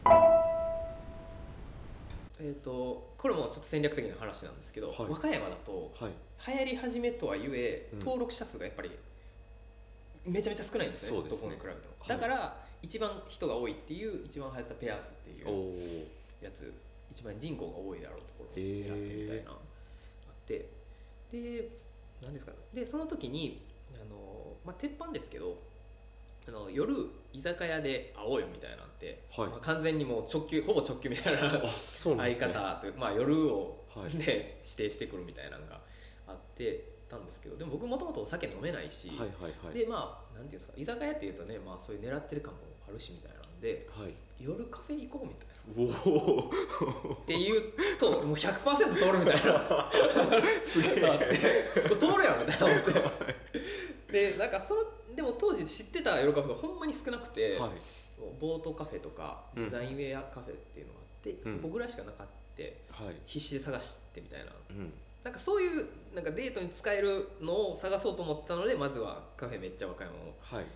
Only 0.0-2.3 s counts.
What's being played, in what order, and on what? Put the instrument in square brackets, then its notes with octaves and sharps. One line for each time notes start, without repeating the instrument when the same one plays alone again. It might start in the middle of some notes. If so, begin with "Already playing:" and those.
[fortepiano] E5 B5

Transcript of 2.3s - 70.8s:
えー、とこれもちょっと戦略的な話なんですけど、はい。和歌山だとはい。流行り始めとはいえうん。登録者数がやっぱりめちゃめちゃ少ないんですねそうですね。どこに比べても、はい。だから一番人が多いっていう一番流行ったペアーズっていおうおやつ一番人口が多いだろうところを狙ってみたいな、あって。で何ですか？ねでその時にあの、まあ、鉄板ですけどあの夜居酒屋で会おうよみたいなんて、はい。まあ、完全にもう直球ほぼ直球みたいなあそうなんです相ね方というまあ、夜を、はい。ね指定してくるみたいなのがあってたんですけどでも僕もともとお酒飲めないし、はいはいはい。でまあなんていうんですか居酒屋っていうとね、まあ、そういう狙ってる感もあるしみたいなんではい。夜カフェ行こうみたいな。おお。っていうともう100%通るみたいな。すげえ。あってこれ通るやんみたいな思って。でなんかそのでも当時知ってた夜カフェがほんまに少なくて、はい。ボートカフェとかうん。デザインウェアカフェっていうのがあって、うん。そこぐらいしかなかってはい。必死で探してみたいな。うんなんかそういうなんかデートに使えるのを探そうと思ったのでまずはカフェめっちゃ和歌山をはい。